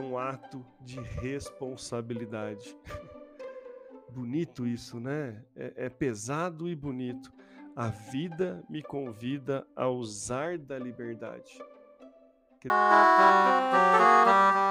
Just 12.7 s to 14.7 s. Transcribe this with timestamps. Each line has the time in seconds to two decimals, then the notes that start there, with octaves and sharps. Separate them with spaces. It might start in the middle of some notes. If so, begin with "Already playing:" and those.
Already playing: G#3 F#4
12.90 E4
13.18 G3
13.45 C4
13.72 F#3 G4
13.93 A4
13.99 A#3 F#4 G#4
14.26 G3 G4
14.54 G3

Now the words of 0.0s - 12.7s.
um ato de responsabilidade. Bonito isso, né? É, é pesado e bonito. A vida me convida a usar da liberdade. Quer